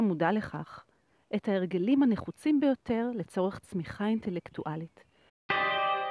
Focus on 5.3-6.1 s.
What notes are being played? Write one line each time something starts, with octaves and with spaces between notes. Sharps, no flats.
G4 C5 D5 D#5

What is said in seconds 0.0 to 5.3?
מודע לכך, את ההרגלים הנחוצים ביותר לצורך צמיחה אינטלקטואלית,